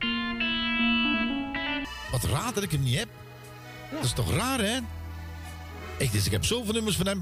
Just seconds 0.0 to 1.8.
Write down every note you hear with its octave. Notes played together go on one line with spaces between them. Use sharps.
A#3 F4
E4
A#3
D4
A3
A#3
C#4
E4
D4